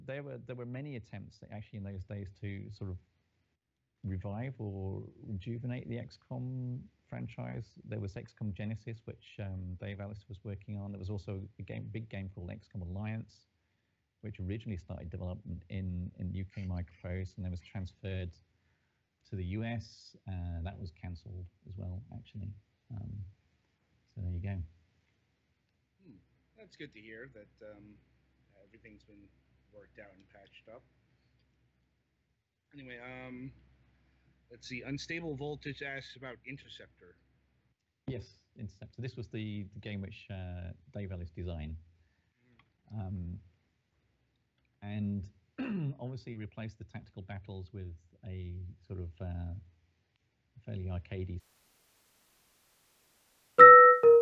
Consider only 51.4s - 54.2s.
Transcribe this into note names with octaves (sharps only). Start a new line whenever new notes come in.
B4 E6 A#6
A#4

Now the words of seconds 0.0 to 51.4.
there were there were many attempts actually in those days to sort of revive or rejuvenate the XCOM franchise. There was XCOM Genesis, which um, Dave Ellis was working on. There was also a game, big game called XCOM Alliance, which originally started development in, in UK Microprose and then was transferred to the US. Uh, that was cancelled as well, actually. Um, so there you go. Hmm. That's good to hear that um, everything's been worked out and patched up. Anyway, um, let's see. Unstable Voltage asks about Interceptor. Yes, Interceptor. This was the, the game which uh, Dave Ellis designed. Um, and obviously replaced the tactical battles with a sort of uh, fairly arcadey